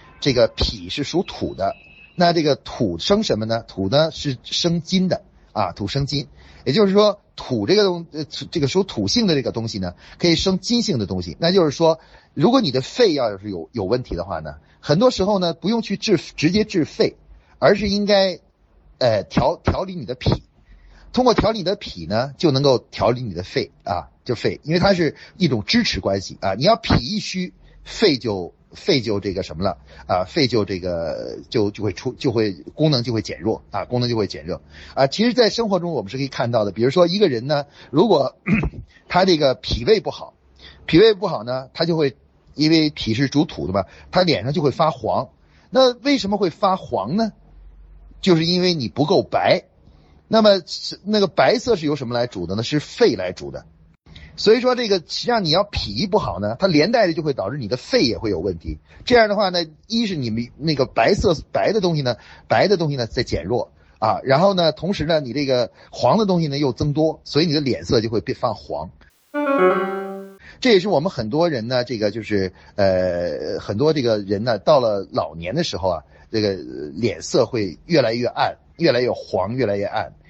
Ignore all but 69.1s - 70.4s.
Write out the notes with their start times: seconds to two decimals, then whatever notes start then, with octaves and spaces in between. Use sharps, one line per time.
69.34 D4
69.46 C#4
69.58 F#3
69.70 G3